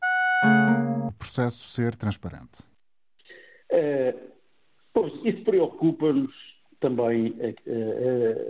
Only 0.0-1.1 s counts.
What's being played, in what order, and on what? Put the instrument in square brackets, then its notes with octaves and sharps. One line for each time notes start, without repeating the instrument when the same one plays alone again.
[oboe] F#5
[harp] C#3 A3 G#4
A#3